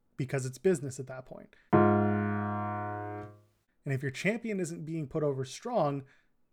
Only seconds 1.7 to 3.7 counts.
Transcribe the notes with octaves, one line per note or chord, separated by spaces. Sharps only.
G#2 F4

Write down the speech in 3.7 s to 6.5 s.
And if your champion isn't being put over strong,